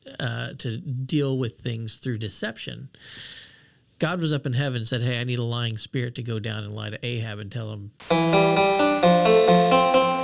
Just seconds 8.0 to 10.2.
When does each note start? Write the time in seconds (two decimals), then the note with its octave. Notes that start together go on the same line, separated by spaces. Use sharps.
8.11 E3
8.33 G3
8.57 G3
8.79 D4
9.03 F3
9.25 A3
9.48 F3
9.72 C4
9.94 C4